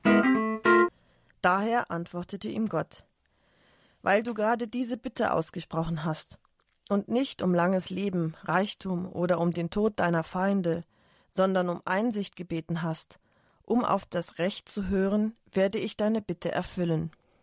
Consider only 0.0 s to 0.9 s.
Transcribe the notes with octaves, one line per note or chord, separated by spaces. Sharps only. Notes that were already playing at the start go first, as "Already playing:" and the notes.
G#3 B3 E4 A#4
C4 G4
A3
A3 F4 A#4 E5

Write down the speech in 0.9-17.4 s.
Daher antwortete ihm Gott, weil du gerade diese Bitte ausgesprochen hast, und nicht um langes Leben, Reichtum oder um den Tod deiner Feinde, sondern um Einsicht gebeten hast, um auf das Recht zu hören, werde ich deine Bitte erfüllen.